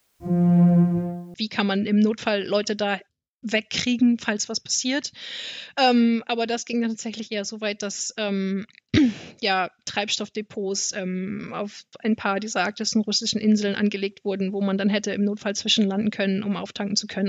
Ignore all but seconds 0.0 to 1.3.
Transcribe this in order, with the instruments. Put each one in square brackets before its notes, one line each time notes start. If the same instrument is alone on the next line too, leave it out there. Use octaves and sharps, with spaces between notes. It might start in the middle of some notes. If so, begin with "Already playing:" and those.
[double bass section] F3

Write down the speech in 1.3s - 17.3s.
Wie kann man im Notfall Leute da wegkriegen, falls was passiert. Ähm, aber das ging dann tatsächlich eher so weit, dass ähm, ja, Treibstoffdepots ähm, auf ein paar dieser arktischen russischen Inseln angelegt wurden, wo man dann hätte im Notfall zwischenlanden können, um auftanken zu können.